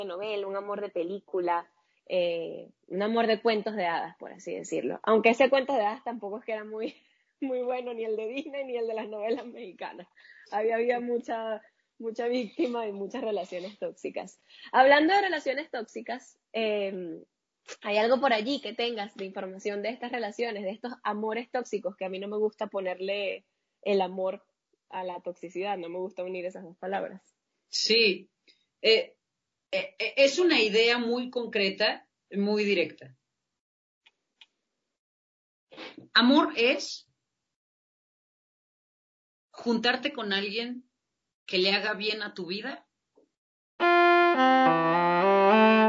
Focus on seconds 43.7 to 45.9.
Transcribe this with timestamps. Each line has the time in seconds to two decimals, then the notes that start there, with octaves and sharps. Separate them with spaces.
43.80 F4
44.36 C4
44.66 E3
44.94 F3
45.22 G3
45.51 A3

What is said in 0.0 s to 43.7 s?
de novela, un amor de película, eh, un amor de cuentos de hadas, por así decirlo. Aunque ese cuento de hadas tampoco es que era muy, muy bueno, ni el de Disney ni el de las novelas mexicanas. Había, había mucha, mucha víctima y muchas relaciones tóxicas. Hablando de relaciones tóxicas, em, ¿hay algo por allí que tengas de información de estas relaciones, de estos amores tóxicos, que a mí no me gusta ponerle el amor a la toxicidad, no me gusta unir esas dos palabras? Sí, eh, eh, eh, es una idea muy concreta, muy directa. Amor es juntarte con alguien que le haga bien a tu vida